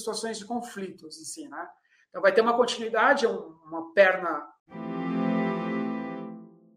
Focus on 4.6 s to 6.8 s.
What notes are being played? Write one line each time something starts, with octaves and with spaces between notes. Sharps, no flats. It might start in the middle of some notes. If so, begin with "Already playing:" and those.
E3 F3 A3 C4 G4 B4